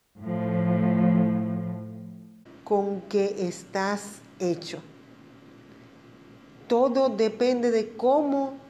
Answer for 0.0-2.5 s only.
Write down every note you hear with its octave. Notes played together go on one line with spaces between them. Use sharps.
A2 F3